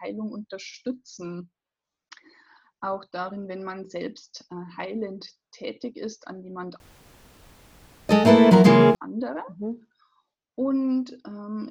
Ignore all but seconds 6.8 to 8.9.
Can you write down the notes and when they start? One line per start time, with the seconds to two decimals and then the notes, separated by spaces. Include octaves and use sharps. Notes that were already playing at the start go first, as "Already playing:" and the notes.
8.09 G#3 A4 D#5
8.25 A3 A#3 E4 A4 B4
8.51 F3 F#3 E4 A#4 A#5
8.64 C#3 E3 G#3 A#3 F4 G#4